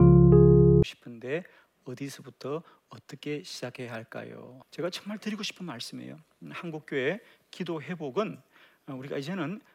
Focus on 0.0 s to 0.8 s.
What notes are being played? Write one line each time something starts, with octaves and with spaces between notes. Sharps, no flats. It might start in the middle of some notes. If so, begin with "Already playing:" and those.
Already playing: C#2 C#3 F3 F4
G#4